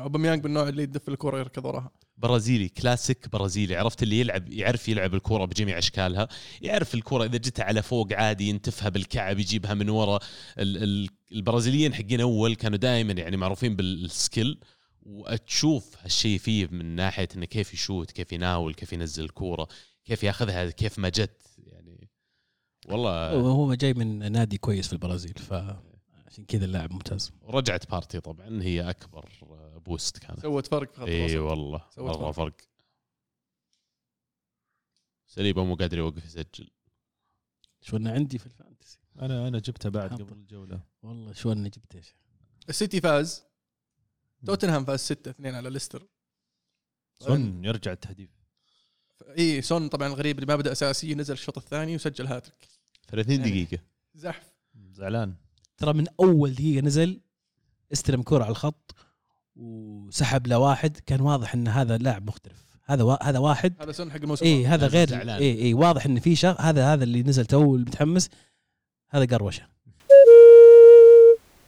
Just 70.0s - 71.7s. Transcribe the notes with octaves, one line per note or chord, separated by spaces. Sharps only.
C#5
A#4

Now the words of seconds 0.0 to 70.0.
أوباميانج بالنوع اللي يدف الكورة يركض وراها. برازيلي كلاسيك برازيلي. عرفت اللي يلعب يعرف يلعب الكورة بجميع أشكالها. يعرف الكورة إذا جتها على فوق عادي ينتفها بالكعب يجيبها من ورا. ال- ال- البرازيليين حقين أول كانوا دائما يعني معروفين بال skill وتشوف هالشيء فيه من ناحية إنه كيف يشوت كيف يناول كيف ينزل الكورة كيف ياخذها كيف ما جت. يعني والله هو جاي من نادي كويس في البرازيل فعشان كذا اللاعب ممتاز. ورجعت بارتي طبعا هي أكبر boost كانت. سوت فرق في اي والله سوت والله فرق. صليبا مو قادر يوقف يسجل. شو أنا عندي في ال Fantasy؟ أنا أنا جبتها بعد. قبل الجولة. والله شو أنا جبت إيش السيتي فاز. توتنهام فاز 6 2 على ليستر. سون يرجع التهديف. إي سون طبعا الغريب اللي ما بدأ اساسي نزل الشوط الثاني وسجل هاتريك. 30 دقيقة. زحف. زعلان. ترى من أول دقيقة نزل استلم كرة على الخط وسحب لواحد كان واضح إن هذا لاعب مختلف. هذا وا... هذا واحد. هذا سون حق الموسم اي هذا غير. اي اي واضح إن في شغ هذا هذا اللي نزل تو المتحمس هذا قروشة.